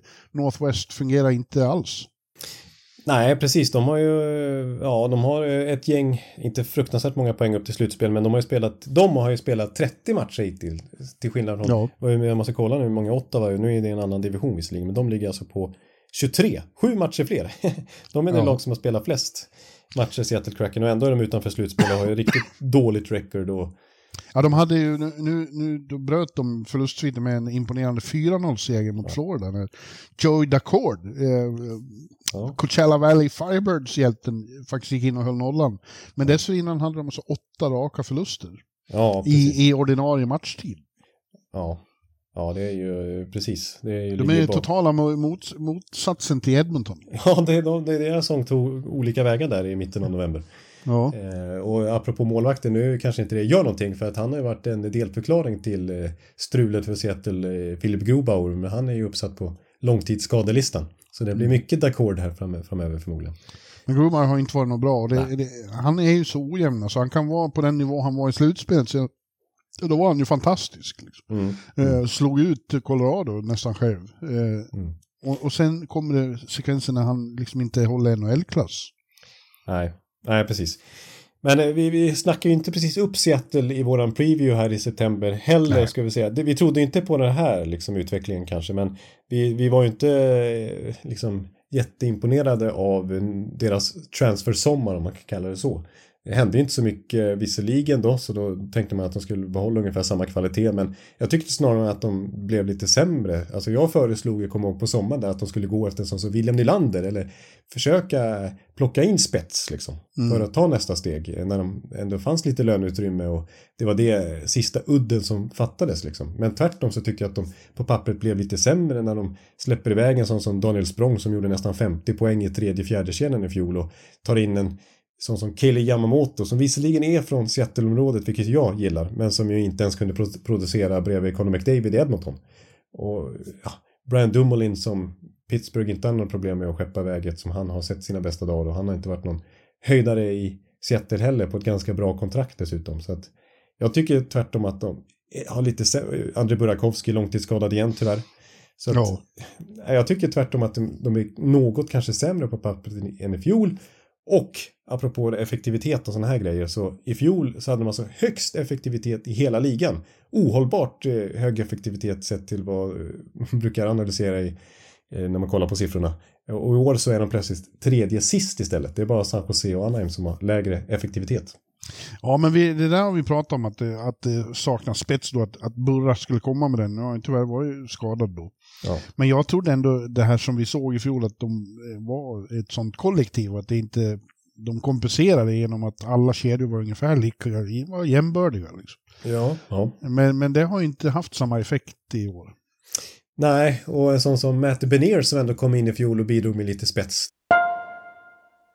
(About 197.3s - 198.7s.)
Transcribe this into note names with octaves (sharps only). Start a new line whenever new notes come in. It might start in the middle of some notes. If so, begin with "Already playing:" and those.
F5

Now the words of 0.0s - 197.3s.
Northwest fungerar inte alls. Nej, precis. De har ju, ja, de har ett gäng, inte fruktansvärt många poäng upp till slutspel, men de har ju spelat, de har ju spelat 30 matcher hittills. Till skillnad från, Ja. jag måste kolla nu hur många Ottawa är, nu är det en annan division visserligen, men de ligger alltså på 23, sju matcher fler. de är det Ja. lag som har spelat flest matcher Seattle Kraken och ändå är de utanför slutspel och har ju riktigt dåligt record och Ja, de hade ju, nu, nu, nu då bröt de förlustsviten med en imponerande 4-0-seger mot Florida. När Joey Dacord, eh, ja, Coachella Valley Firebirds hjälten, faktiskt gick in och höll nollan. Men dessförinnan hade de alltså åtta raka förluster ja, precis. i, i ordinarie matchtid. Ja. ja, det är ju precis. Det är ju De är bak- totala mo- mot, motsatsen till Edmonton. Ja, det är, de, det är deras sång tog olika vägar där i mitten av november. Ja. Eh, och apropå målvakten, nu kanske inte det gör någonting för att han har ju varit en delförklaring till eh, strulet för Seattle, eh, Philip Grubauer, men han är ju uppsatt på långtidsskadelistan. Så det blir mycket ackord här fram, framöver förmodligen. Men Grumar har inte varit något bra. Det, det, han är ju så ojämn, så han kan vara på den nivå han var i slutspelet. Så, då var han ju fantastisk. Liksom. Mm. Eh, slog ut Colorado nästan själv. Eh, Mm. och, och sen kommer det sekvenser när han liksom inte håller NHL-klass. Nej, nej precis. Men eh, vi, vi snackar ju inte precis upp Seattle i våran preview här i september heller, Nej. ska vi säga. Vi trodde inte på den här liksom, utvecklingen kanske, men vi, vi var ju inte eh, liksom, jätteimponerade av deras transfersommar, om man kan kalla det så. Det hände inte så mycket visserligen då, så då tänkte man att de skulle behålla ungefär samma kvalitet, men jag tyckte snarare att de blev lite sämre. Alltså jag föreslog, jag kommer ihåg på sommaren där, att de skulle gå efter en sån som William Nylander, eller försöka plocka in spets liksom, för att ta nästa steg, när de ändå fanns lite löneutrymme och det var det sista udden som fattades liksom. Men tvärtom så tycker jag att de på pappret blev lite sämre när de släpper iväg en sån som Daniel Språng som gjorde nästan 50 poäng i tredje fjärde i fjol och tar in en sån som Kelly Yamamoto som visserligen är från Seattle-området, vilket jag gillar, men som ju inte ens kunde pro- producera bredvid Conor McDavid i Edmonton. Och ja, Brian Dumoulin som Pittsburgh inte har några problem med att skeppa iväg ett som han har sett sina bästa dagar och han har inte varit någon höjdare i Seattle heller på ett ganska bra kontrakt dessutom. Så att jag tycker tvärtom att de har lite Andrei Burakovsky långtidsskadad igen tyvärr. Så att, Ja. Jag tycker tvärtom att de, de är något kanske sämre på pappret än i fjol. Och apropå effektivitet och sådana här grejer så i fjol så hade de alltså högst effektivitet i hela ligan. Ohållbart eh, hög effektivitet sett till vad man eh, brukar analysera i, eh, när man kollar på siffrorna. Och i år så är de plötsligt tredje sist istället. Det är bara San Jose och Anaheim som har lägre effektivitet. Ja, men vi, det där har vi pratat om, att det, att det saknas spets då, att, att Burra skulle komma med den. Nu har han tyvärr varit skadad då. Ja. Men jag trodde ändå det här som vi såg i fjol, att de eh, var ett sånt kollektiv, och att det inte, de kompenserade genom att alla kedjor var ungefär lika, var jämbördiga. Liksom. Ja. ja. Men, men det har inte haft samma effekt i år. Nej, och en sån som Matt Benier som ändå kom in i fjol och bidrog med lite spets.